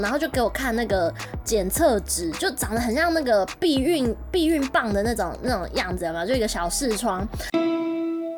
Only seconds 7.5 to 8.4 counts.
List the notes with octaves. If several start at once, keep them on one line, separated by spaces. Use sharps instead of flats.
E4